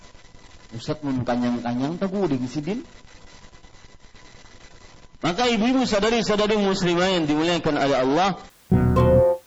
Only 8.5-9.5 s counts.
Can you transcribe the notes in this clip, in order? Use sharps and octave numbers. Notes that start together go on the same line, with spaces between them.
D#1 B2 F#3
F2 F#4 C5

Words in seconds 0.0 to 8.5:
Ustaz mun kanyang-kanyang uding sidin? Maka ibu-ibu sadari-sadari muslimah yang dimuliakan oleh Allah